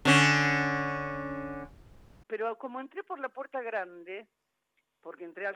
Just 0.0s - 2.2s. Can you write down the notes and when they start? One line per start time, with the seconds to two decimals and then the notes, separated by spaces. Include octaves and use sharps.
0.05 D3 C#4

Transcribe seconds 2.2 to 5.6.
Pero como entré por la puerta grande, porque entré al